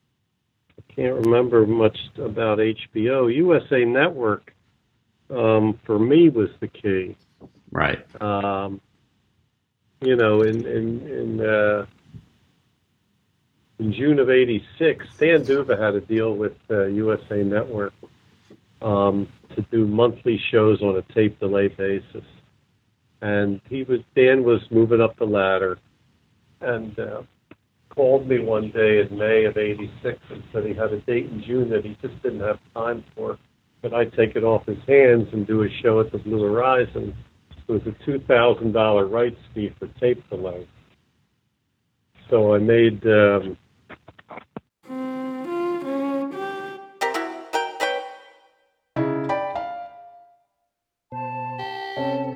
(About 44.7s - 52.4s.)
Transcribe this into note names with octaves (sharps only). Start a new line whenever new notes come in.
C4
F4
C#4
G4
C3 C4 G4 A#4
C3 E4 F#4 G4
F#3 A#4 G5
C4 B4 C#5 G5
C#3 D#4 E4
D5 G5 B5
F5
B2 C5 A5
G4
C3 C4 C#4 A4 A5